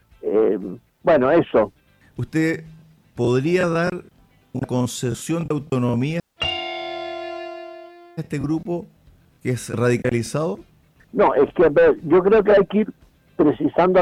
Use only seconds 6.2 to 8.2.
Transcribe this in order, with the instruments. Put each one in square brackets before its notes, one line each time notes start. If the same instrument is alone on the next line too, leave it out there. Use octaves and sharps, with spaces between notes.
[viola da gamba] F4 [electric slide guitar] E5 F#5 [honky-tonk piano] F7